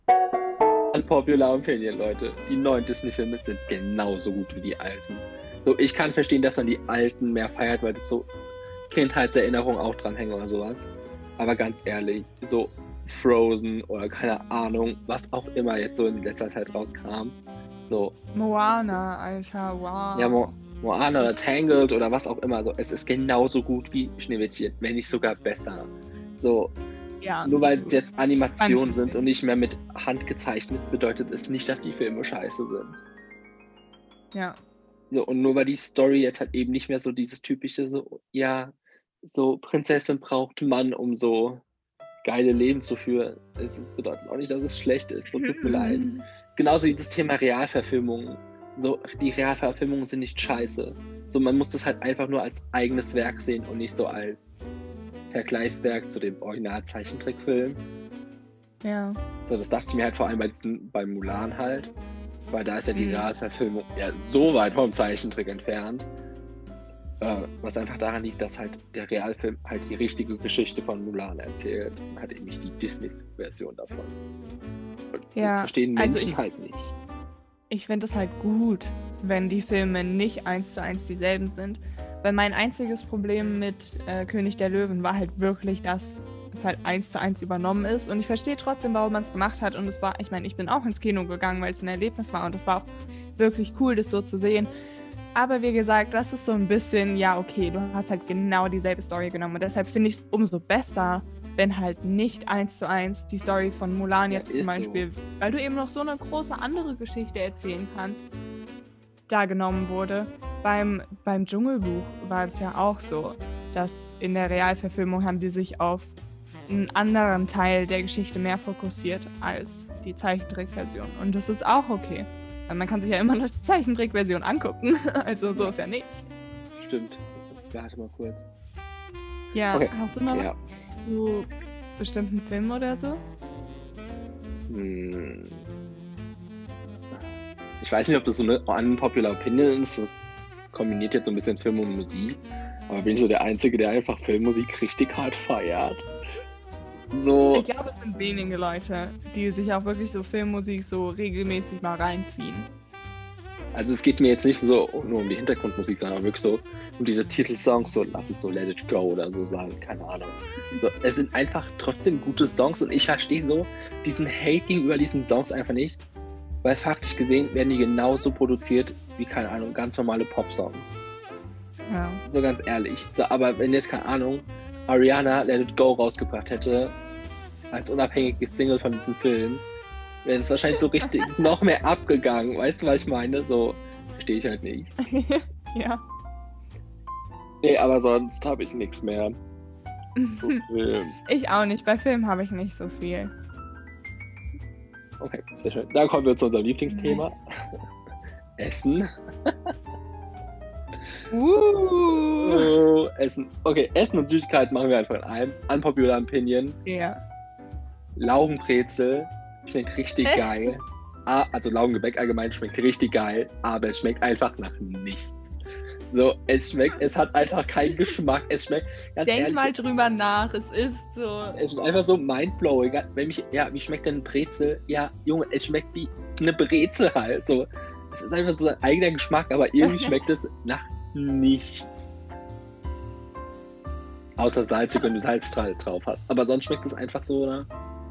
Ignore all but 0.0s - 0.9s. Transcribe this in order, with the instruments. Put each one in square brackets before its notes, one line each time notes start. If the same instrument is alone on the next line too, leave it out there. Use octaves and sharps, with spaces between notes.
[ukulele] F#4 B4 C#5 F#5
F#4 F5
D#4 A4 E5 A5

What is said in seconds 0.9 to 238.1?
unpopular Opinion, Leute. Die neuen Disney-Filme sind genauso gut wie die alten. So, ich kann verstehen, dass man die alten mehr feiert, weil das so Kindheitserinnerungen auch dranhängen oder sowas. Aber ganz ehrlich, so Frozen oder keine Ahnung, was auch immer jetzt so in letzter Zeit rauskam. So, Moana, Alter, wow. ja, Mo Moana oder Tangled oder was auch immer. So, es ist genauso gut wie Schneewittchen, wenn nicht sogar besser. So, ja, nur weil es jetzt Animationen sind und nicht mehr mit Hand gezeichnet, bedeutet es nicht, dass die Filme scheiße sind. Ja, So, und nur weil die Story jetzt halt eben nicht mehr so dieses typische, so, ja, so Prinzessin braucht Mann, um so geile Leben zu führen. Es bedeutet auch nicht, dass es schlecht ist. So tut mir leid. Genauso wie das Thema Realverfilmungen. So, die Realverfilmungen sind nicht scheiße. So, man muss das halt einfach nur als eigenes Werk sehen und nicht so als Vergleichswerk zu dem Original-Zeichentrickfilm. Ja. So, das dachte ich mir halt vor allem bei, diesen, bei Mulan halt. Weil da ist ja die Mhm. Realverfilmung ja so weit vom Zeichentrick entfernt. Äh, was einfach daran liegt, dass halt der Realfilm halt die richtige Geschichte von Mulan erzählt und halt eben nicht die Disney-Version davon. Und Ja, das verstehen also Menschen ich- halt nicht. Ich finde es halt gut, wenn die Filme nicht eins zu eins dieselben sind. Weil mein einziges Problem mit äh, König der Löwen war halt wirklich, dass es halt eins zu eins übernommen ist. Und ich verstehe trotzdem, warum man es gemacht hat. Und es war, ich meine, ich bin auch ins Kino gegangen, weil es ein Erlebnis war. Und es war auch wirklich cool, das so zu sehen. Aber wie gesagt, das ist so ein bisschen, ja, okay, du hast halt genau dieselbe Story genommen. Und deshalb finde ich es umso besser, wenn halt nicht eins zu eins die Story von Mulan Ja, jetzt zum so. Beispiel, weil du eben noch so eine große andere Geschichte erzählen kannst, da genommen wurde. Beim, beim Dschungelbuch war es ja auch so, dass in der Realverfilmung haben die sich auf einen anderen Teil der Geschichte mehr fokussiert als die Zeichentrickversion. Und das ist auch okay. Weil man kann sich ja immer noch die Zeichentrickversion angucken. Also so ist ja nicht. Stimmt. Warte mal kurz. Ja, Okay. hast du noch Ja. was zu bestimmten Filmen oder so? Hm. Ich weiß nicht, ob das so eine unpopular Opinion ist. Das kombiniert jetzt so ein bisschen Film und Musik. Aber bin ich so der Einzige, der einfach Filmmusik richtig hart feiert. So, Ich glaube, es sind wenige Leute, die sich auch wirklich so Filmmusik so regelmäßig mal reinziehen. also es geht mir jetzt nicht so nur um die Hintergrundmusik, sondern wirklich so um diese Titelsongs, so lass es so Let It Go oder so sagen, keine Ahnung. So, es sind einfach trotzdem gute Songs und ich verstehe so diesen Hate gegenüber diesen Songs einfach nicht, weil faktisch gesehen werden die genauso produziert wie, keine Ahnung, ganz normale Pop-Songs. Ja. So ganz ehrlich. So, aber wenn jetzt, keine Ahnung, Ariana Let It Go rausgebracht hätte, als unabhängiges Single von diesem Film, wäre es wahrscheinlich so richtig noch mehr abgegangen. Weißt du, was ich meine? So verstehe ich halt nicht. ja. Nee, aber sonst habe ich nichts mehr. Film. Ich auch nicht. Bei Filmen habe ich nicht so viel. Okay, sehr schön. Dann kommen wir zu unserem Lieblingsthema. Nice. Essen. Uh. Oh, Essen. Okay, Essen und Süßigkeit machen wir einfach in einem. Unpopular Opinion. Ja. Laugenbrezel schmeckt richtig geil. Ah, also Laugengebäck allgemein schmeckt richtig geil, aber es schmeckt einfach nach nichts. So, es schmeckt, es hat einfach keinen Geschmack. Es schmeckt, ganz Denk ehrlich, mal drüber nach. Es ist so. es ist einfach so mindblowing. Wenn mich, ja, wie schmeckt denn ein Brezel? Ja, Junge, es schmeckt wie eine Brezel halt. So, es ist einfach so ein eigener Geschmack, aber irgendwie schmeckt es nach nichts. Außer salzig, wenn du Salz drauf hast. Aber sonst schmeckt es einfach so nach